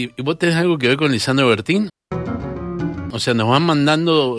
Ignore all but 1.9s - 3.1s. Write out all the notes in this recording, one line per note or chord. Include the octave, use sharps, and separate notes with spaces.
D#2 B2 E3 F#3
F#2 A2 A#3 C4
C#2 C#3 F#3
F3
D#1 E3 D4
F2 C#4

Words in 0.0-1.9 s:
¿y, y vos tenés algo que ver con Lisandro Bertín?